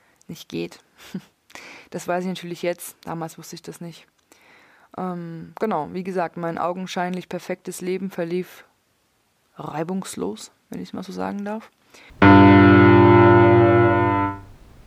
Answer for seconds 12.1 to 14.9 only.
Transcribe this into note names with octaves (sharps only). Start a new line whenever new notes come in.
G2 A#2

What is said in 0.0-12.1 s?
nicht geht. Das weiß ich natürlich jetzt. Damals wusste ich das nicht. Ähm, genau, wie gesagt, mein augenscheinlich perfektes Leben verlief reibungslos, wenn ich es mal so sagen darf.